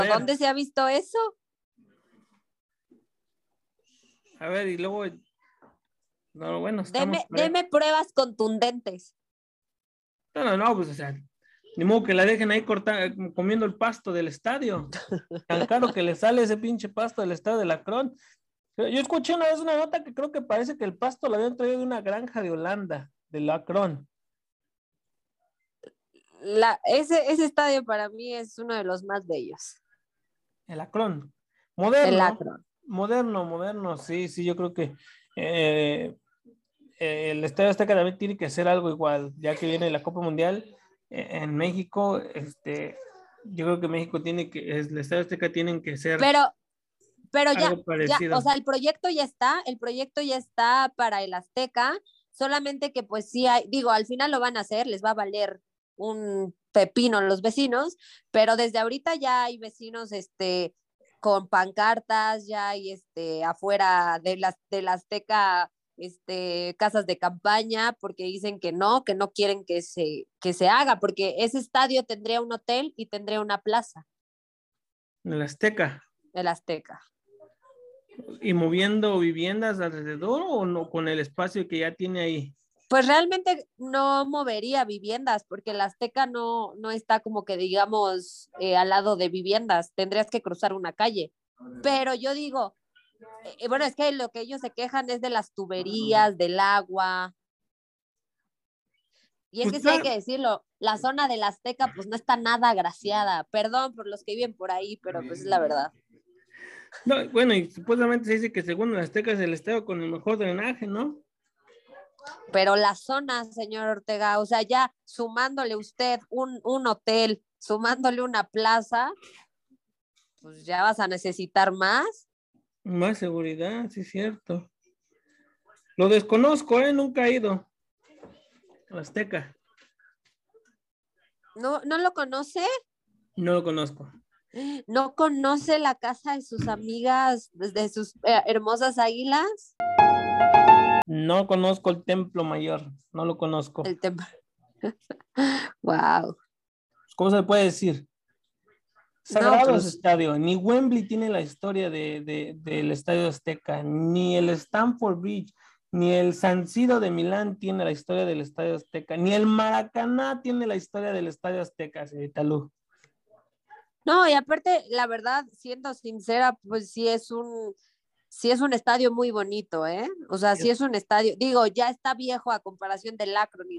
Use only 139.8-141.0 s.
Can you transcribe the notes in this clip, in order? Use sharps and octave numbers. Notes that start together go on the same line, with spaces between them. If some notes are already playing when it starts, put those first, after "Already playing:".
Already playing: F5
G#5
F5
G#5
A5